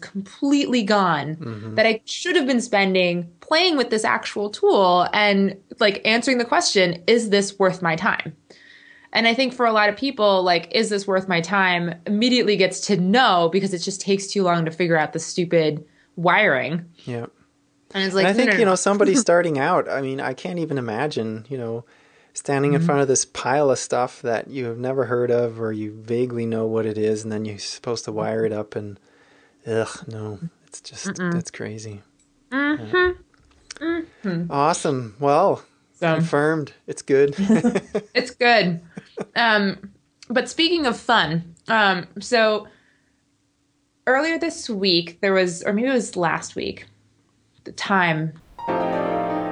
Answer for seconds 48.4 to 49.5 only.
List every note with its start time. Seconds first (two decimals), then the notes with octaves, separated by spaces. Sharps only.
48.59 A#5
48.68 A2 F3 C4 D#4 G4 F5 A5
48.80 D#5 G5
48.92 D5 F5
49.05 F4 A4
49.30 D#4